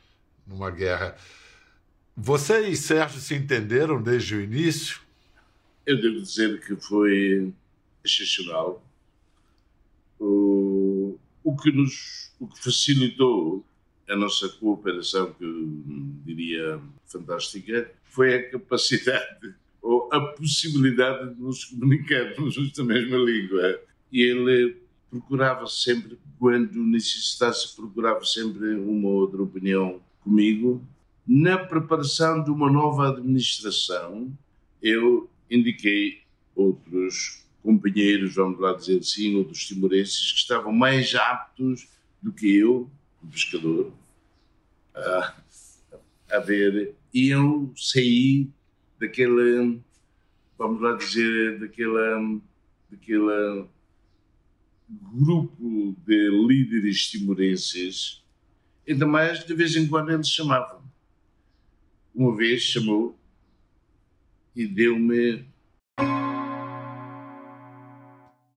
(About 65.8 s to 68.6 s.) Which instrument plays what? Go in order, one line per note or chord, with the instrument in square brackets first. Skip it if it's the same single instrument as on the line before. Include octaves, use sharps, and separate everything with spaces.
[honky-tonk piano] B2 C#4 C6 C#7 D#7